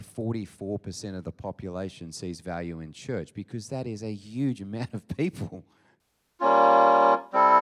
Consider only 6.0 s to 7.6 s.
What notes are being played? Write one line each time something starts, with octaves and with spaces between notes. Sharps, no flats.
G3 A#3 C#4 F4
G3 C4 E4 A4